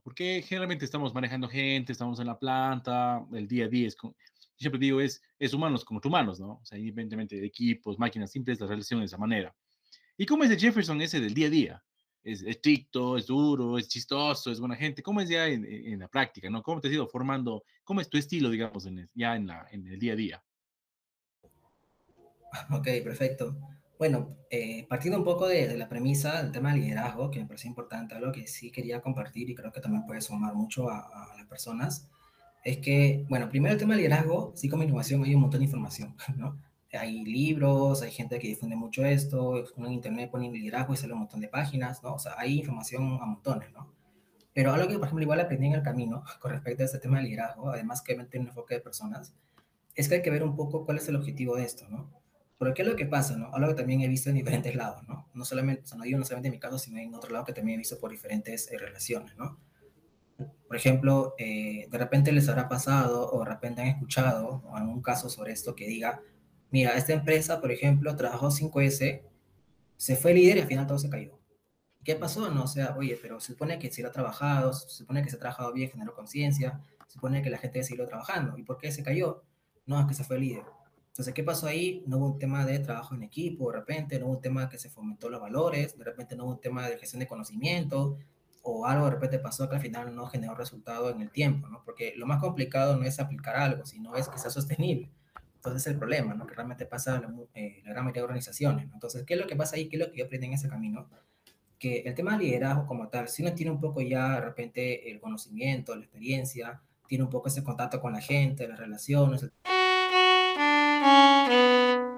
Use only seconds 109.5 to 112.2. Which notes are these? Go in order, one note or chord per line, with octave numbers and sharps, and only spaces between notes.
F#4
F#4
D4
C#4
B3